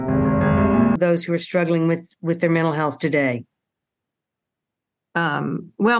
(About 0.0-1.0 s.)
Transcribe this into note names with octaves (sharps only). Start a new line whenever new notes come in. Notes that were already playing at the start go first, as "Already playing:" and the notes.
Already playing: C3
G#1
G#1
G#1
C2
A#2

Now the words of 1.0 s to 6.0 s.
those who are struggling with with their mental health today um, well